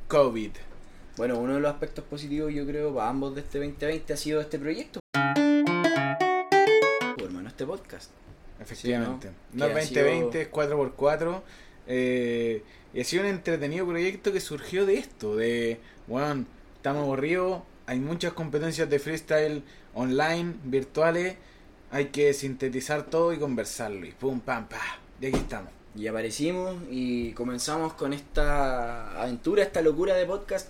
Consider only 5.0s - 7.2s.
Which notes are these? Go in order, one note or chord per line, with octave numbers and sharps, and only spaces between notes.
C#3
D4
F3
E4
C#3
F#4
G4
A4
C#5
B3